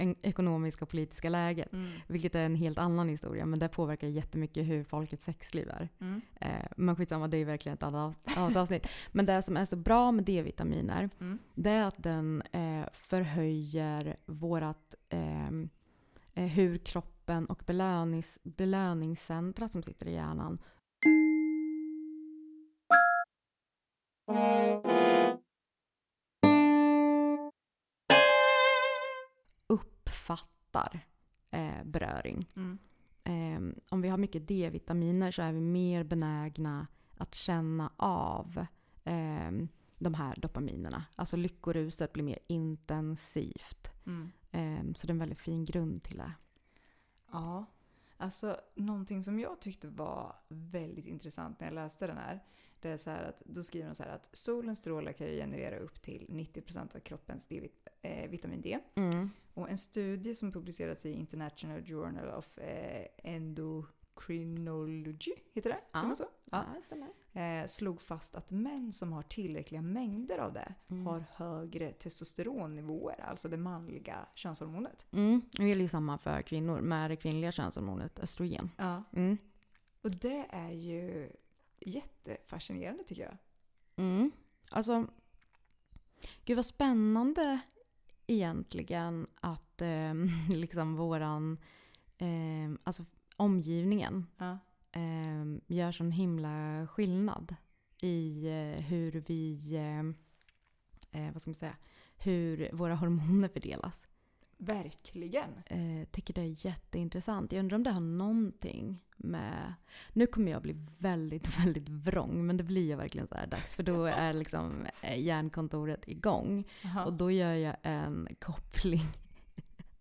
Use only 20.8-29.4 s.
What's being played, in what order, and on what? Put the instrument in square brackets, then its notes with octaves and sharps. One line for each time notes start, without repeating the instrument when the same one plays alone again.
[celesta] D#4 C7
F5 E6 F6 G#6
[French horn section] G#3 A#3
E3 F3 G#3 A#3 B3 F4
[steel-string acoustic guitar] D4
[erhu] C5 [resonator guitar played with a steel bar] D5 G#5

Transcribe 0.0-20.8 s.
ekonomiska och politiska läget. Mm. Vilket är en helt annan historia, men det påverkar jättemycket hur folkets sexliv är. Mm. Eh, men skitsamma, det är verkligen ett annat, av- annat avsnitt. Men det som är så bra med D-vitaminer, Mm. det är att den eh, förhöjer vårat, eh, eh, hur kroppen och belönings, belöningscentra som sitter i hjärnan